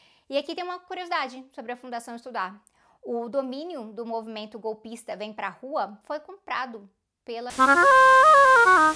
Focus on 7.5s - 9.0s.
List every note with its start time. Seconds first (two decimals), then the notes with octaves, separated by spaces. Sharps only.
7.59 C4
7.67 C#4
7.76 F4
7.84 C#5
7.91 C5
8.24 D#5
8.34 C#5
8.45 C5
8.56 A#4
8.66 F#4
8.77 D#4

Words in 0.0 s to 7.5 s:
E aqui tem uma curiosidade sobre a Fundação Estudar. O domínio do movimento golpista Vem Pra Rua foi comprado pela